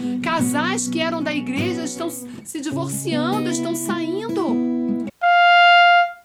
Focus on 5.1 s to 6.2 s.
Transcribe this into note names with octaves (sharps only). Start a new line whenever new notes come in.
F5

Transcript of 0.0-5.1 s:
Casais que eram da igreja estão se divorciando, estão saindo.